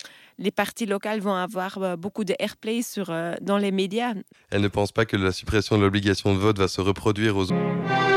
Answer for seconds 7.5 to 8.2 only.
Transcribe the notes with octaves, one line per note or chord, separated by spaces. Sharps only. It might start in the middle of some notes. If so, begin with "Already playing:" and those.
Already playing: C#3 F3 G#3
C3 E3 G4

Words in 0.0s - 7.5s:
les partis locaux vont avoir euh, beaucoup de airplay sur, euh, dans les médias. Elle ne pense pas que la suppression de l'obligation de vote va se reproduire aux